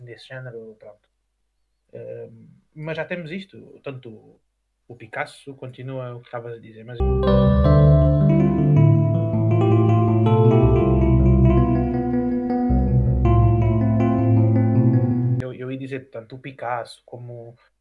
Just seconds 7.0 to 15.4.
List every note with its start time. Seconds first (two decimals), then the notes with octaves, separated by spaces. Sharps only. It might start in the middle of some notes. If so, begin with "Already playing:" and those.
Already playing: C2 G4
7.09 C3
7.23 C5
7.27 G3 B4 D5
7.47 D2
7.64 D3 C5 E5
7.83 D2
8.02 D3
8.21 G3
8.30 E4
8.40 C4 F4
8.58 D3
8.77 A2 E4
8.95 A2
9.15 E3
9.33 A2
9.51 A2 F4
9.61 G4
9.71 A2 F4
9.89 A2 F4
10.08 A2
10.26 B2 F4 A4
10.45 B2
10.51 E4 G4
10.63 C2
10.76 F4
10.82 C2
11.01 B2 E4
11.19 C2
11.26 F4
11.39 B2
11.45 E4
11.50 F4
11.57 B3
11.75 B3
11.94 B3
12.13 B3
12.32 B3
12.50 B3
12.69 C2
12.88 B2
13.07 C2
13.25 A2 F4
13.43 A2
13.62 A2 E4
13.81 C4
14.00 C4 F4
14.19 A2
14.37 A2
14.56 C4
14.75 B2
14.93 B3
15.11 B2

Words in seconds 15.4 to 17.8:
eu, eu ia dizer tanto o Picasso como,